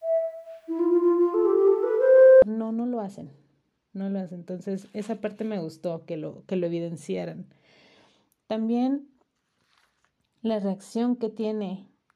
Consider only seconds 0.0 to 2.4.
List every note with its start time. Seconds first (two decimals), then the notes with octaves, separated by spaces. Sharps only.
0.03 E5
0.68 E4
0.79 F4
0.90 F4
1.01 F4
1.18 F4
1.34 A4
1.45 G4
1.56 G4
1.67 A4
1.83 B4
1.99 C5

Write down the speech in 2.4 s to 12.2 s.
No, no lo hacen. No lo hacen. Entonces, esa parte me gustó que lo, que lo evidenciaran. También la reacción que tiene